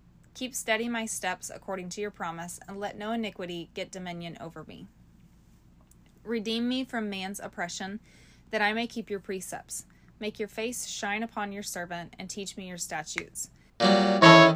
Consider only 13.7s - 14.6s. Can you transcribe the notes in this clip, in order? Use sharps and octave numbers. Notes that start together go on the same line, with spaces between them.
A#2 F#3 G3
D#3 E3 C#4 E4 A4 C#5 E5 A5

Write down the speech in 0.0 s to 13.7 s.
Keep steady my steps according to your promise, and let no iniquity get dominion over me. Redeem me from man's oppression, that I may keep your precepts. Make your face shine upon your servant, and teach me your statutes.